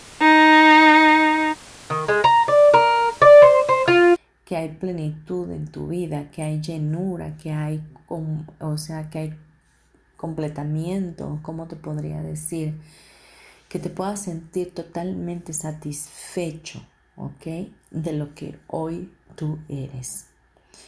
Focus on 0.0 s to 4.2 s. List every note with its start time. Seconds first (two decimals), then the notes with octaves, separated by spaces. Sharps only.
0.21 D#4
1.90 D#3
2.08 G#3
2.24 A#5
2.48 D5
2.74 A#4
3.22 D5
3.42 C5
3.69 C5
3.88 F4